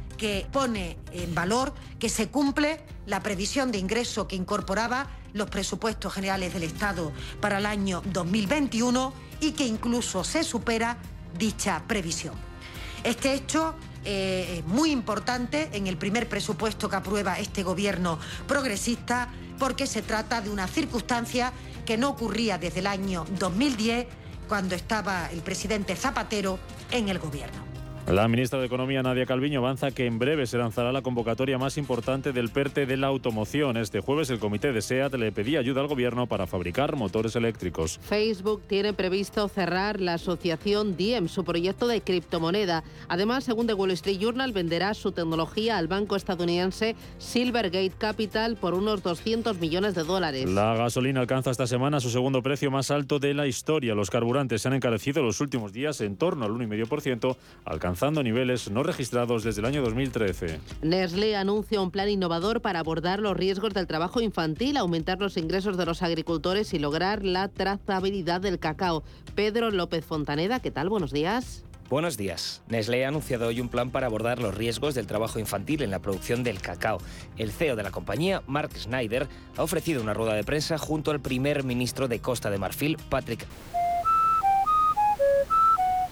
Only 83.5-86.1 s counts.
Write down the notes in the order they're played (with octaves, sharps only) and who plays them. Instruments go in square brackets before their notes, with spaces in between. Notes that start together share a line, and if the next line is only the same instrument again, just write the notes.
[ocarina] F5
E6
G5
D#6
G#5
C#5
E6
F#5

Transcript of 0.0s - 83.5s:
que pone en valor que se cumple la previsión de ingreso que incorporaba los presupuestos generales del Estado para el año 2021 y que incluso se supera dicha previsión. Este hecho eh, es muy importante en el primer presupuesto que aprueba este gobierno progresista porque se trata de una circunstancia que no ocurría desde el año 2010 cuando estaba el presidente Zapatero en el gobierno. La ministra de Economía, Nadia Calviño, avanza que en breve se lanzará la convocatoria más importante del PERTE de la automoción. Este jueves el comité de SEAT le pedía ayuda al gobierno para fabricar motores eléctricos. Facebook tiene previsto cerrar la asociación Diem, su proyecto de criptomoneda. Además, según The Wall Street Journal, venderá su tecnología al banco estadounidense Silvergate Capital por unos 200 millones de dólares. La gasolina alcanza esta semana su segundo precio más alto de la historia. Los carburantes se han encarecido los últimos días en torno al 1,5%, alcanzando alcanzando niveles no registrados desde el año 2013. Nestlé anuncia un plan innovador para abordar los riesgos del trabajo infantil, aumentar los ingresos de los agricultores y lograr la trazabilidad del cacao. Pedro López Fontaneda, ¿qué tal? Buenos días. Buenos días. Nestlé ha anunciado hoy un plan para abordar los riesgos del trabajo infantil en la producción del cacao. El CEO de la compañía, Mark Schneider, ha ofrecido una rueda de prensa junto al primer ministro de Costa de Marfil, Patrick